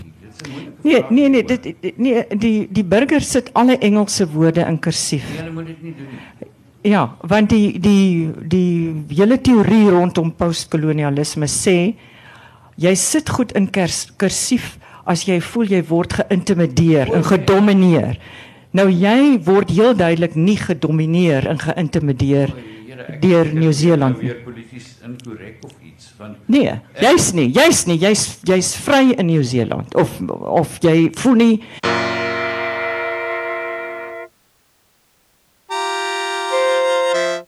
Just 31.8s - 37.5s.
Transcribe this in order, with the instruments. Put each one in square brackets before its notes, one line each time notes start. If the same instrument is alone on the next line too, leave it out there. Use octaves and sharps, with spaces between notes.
[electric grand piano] F#2 A#2 [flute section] F4 A#4 E5
[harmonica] F4 G4 A#5
[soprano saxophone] C5
[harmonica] F3 E5